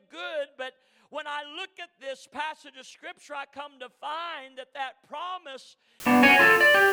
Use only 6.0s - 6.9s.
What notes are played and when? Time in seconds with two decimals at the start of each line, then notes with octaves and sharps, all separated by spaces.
6.06 B3 D4
6.23 C#4 F#4 C#5 G#5
6.39 F4 A4
6.61 D5
6.74 G4